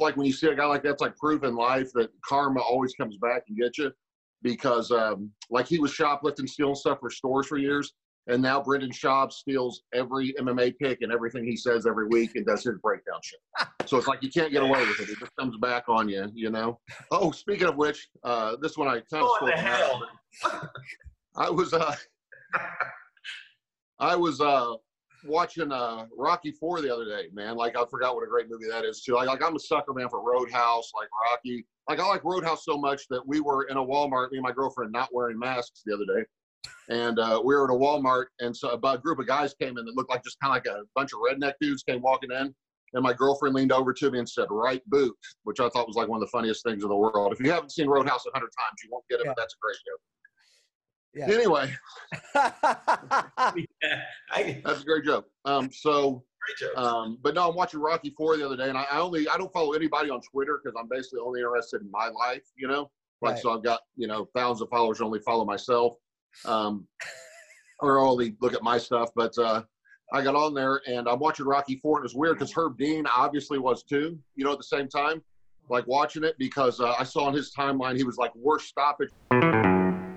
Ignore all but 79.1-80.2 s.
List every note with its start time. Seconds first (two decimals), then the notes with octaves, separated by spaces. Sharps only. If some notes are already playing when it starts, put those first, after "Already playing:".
79.31 B2
79.42 E3
79.53 A2
79.64 F#2